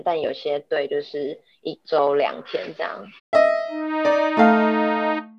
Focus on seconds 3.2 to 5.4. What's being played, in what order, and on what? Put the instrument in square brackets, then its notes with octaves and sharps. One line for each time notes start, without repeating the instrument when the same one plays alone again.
[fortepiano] D#5 E5
[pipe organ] D#4
[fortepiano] D5
A3 F5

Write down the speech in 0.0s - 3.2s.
但有些队就是一周两天这样。